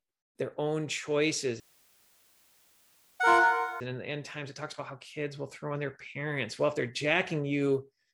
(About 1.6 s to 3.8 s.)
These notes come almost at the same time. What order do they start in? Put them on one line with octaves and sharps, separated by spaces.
F#5 A#4 F4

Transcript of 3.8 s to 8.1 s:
And in the end times, it talks about how kids will throw on their parents. Well, if they're jacking you